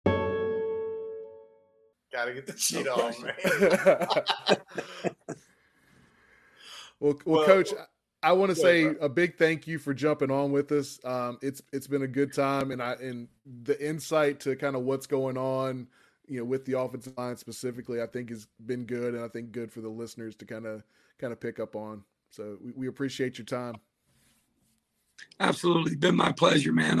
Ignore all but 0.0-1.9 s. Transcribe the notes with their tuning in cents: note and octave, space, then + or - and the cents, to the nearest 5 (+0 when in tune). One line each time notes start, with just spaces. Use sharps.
A4 +15 C#5 +0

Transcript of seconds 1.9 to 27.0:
Gotta get the sheet no off, man. well, well, well, coach, I want to say a big thank you for jumping on with us. Um, it's it's been a good time, and I and the insight to kind of what's going on, you know, with the offensive line specifically, I think has been good, and I think good for the listeners to kind of kind of pick up on. So we, we appreciate your time. Absolutely, been my pleasure, man.